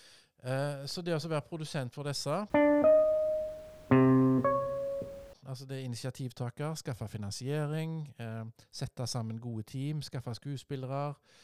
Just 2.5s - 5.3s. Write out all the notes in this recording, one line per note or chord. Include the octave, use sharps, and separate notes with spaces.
D4
D#5
C3
C#5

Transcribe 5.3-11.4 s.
altså det er initiativtaker, skaffe finansiering, eh, sette sammen gode team, skaffe skuespillere,